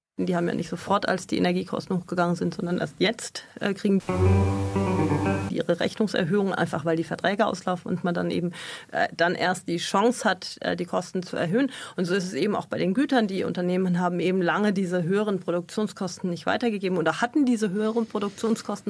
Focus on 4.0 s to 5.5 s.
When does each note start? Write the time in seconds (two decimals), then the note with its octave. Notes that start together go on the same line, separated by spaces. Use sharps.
4.09 F#2 F#3
4.26 G3
4.42 G2
4.76 G3
4.87 F#3
4.99 D#3
5.10 D3
5.26 G3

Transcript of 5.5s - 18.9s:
die ihre Rechnungserhöhung, einfach weil die Verträge auslaufen und man dann eben äh, dann erst die Chance hat, äh, die Kosten zu erhöhen. Und so ist es eben auch bei den Gütern. Die Unternehmen haben eben lange diese höheren Produktionskosten nicht weitergegeben oder hatten diese höheren Produktionskosten